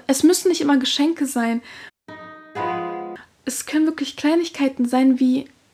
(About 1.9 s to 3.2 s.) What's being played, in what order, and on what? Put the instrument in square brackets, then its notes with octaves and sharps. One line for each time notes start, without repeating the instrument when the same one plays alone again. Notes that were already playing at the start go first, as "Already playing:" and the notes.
[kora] D#4
F3 G#3 B3 G#4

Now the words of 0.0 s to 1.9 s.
Es müssen nicht immer Geschenke sein.